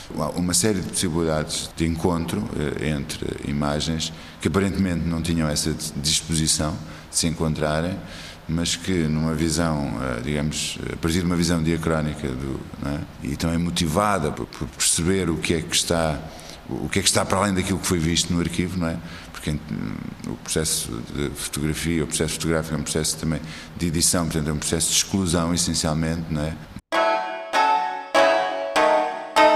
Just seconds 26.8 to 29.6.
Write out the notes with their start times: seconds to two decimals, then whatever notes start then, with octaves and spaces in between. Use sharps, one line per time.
26.92 F#3 A3 E4
27.53 F#3 C#4 F#4 A4
28.15 C#3 F#3 C#4 E4
28.76 D#3 F#3 A3
29.36 A3 D#4 A4